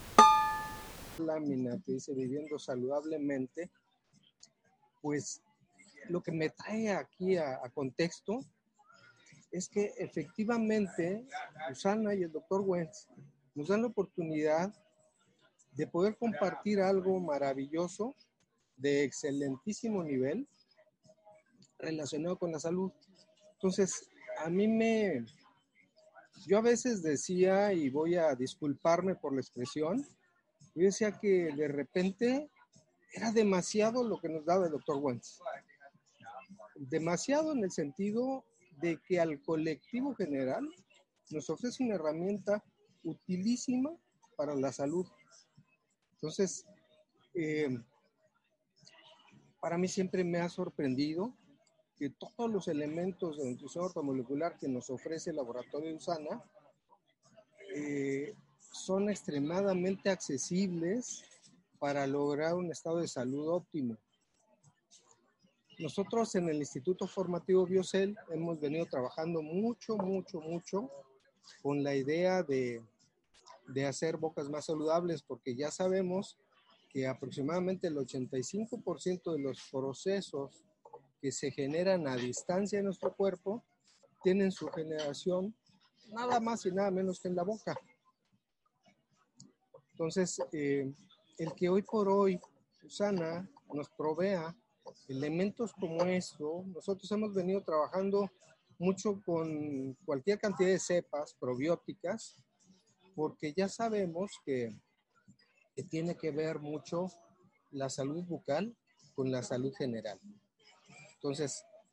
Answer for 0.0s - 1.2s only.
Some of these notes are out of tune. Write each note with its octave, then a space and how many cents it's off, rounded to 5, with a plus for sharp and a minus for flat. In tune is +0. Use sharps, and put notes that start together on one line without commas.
A5 -20 D#6 -45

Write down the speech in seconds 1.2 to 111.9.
lámina que dice viviendo saludablemente, pues lo que me trae aquí a, contexto es que efectivamente Susana y el doctor Wentz nos dan la oportunidad de poder compartir algo maravilloso de excelentísimo nivel relacionado con la salud. Entonces, a mí me, yo a veces decía, y voy a disculparme por la expresión, yo decía que de repente era demasiado lo que nos daba el doctor Wentz. Demasiado en el sentido de que al colectivo general nos ofrece una herramienta utilísima para la salud. Entonces, eh, para mí siempre me ha sorprendido que todos los elementos de nutrición ortomolecular que nos ofrece el laboratorio de USANA eh, son extremadamente accesibles para lograr un estado de salud óptimo. Nosotros en el Instituto Formativo Biocel hemos venido trabajando mucho, mucho, mucho con la idea de, de hacer bocas más saludables porque ya sabemos que aproximadamente el 85% de los procesos que se generan a distancia en nuestro cuerpo tienen su generación nada más y nada menos que en la boca. Entonces, eh, el que hoy por hoy Susana nos provea elementos como esto, nosotros hemos venido trabajando mucho con cualquier cantidad de cepas probióticas, porque ya sabemos que, tiene que ver mucho la salud bucal con la salud general. Entonces,